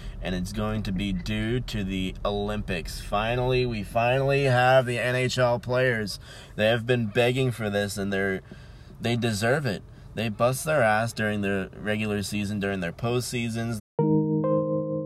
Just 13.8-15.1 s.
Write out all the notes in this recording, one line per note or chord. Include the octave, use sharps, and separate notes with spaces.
D#3 G#3 D#4 A#4
C5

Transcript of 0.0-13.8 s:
and it's going to be due to the Olympics. Finally, we finally have the NHL players. They have been begging for this, and they're they deserve it. They bust their ass during their regular season, during their postseasons.